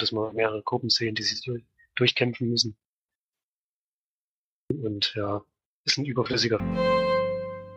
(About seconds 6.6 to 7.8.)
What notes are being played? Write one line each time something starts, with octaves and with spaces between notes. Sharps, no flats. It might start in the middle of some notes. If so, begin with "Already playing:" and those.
Already playing: G1 G2 F3 A3 C4
C5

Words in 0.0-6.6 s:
dass wir mehrere Gruppen sehen, die sich durch, durchkämpfen müssen. Und ja, ist ein überflüssiger